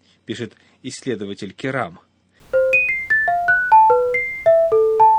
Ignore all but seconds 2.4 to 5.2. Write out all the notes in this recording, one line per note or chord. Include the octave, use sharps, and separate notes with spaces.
C5
D#7
C7
A6
F5
F#6
A5
B4
C7
E5
A4
A5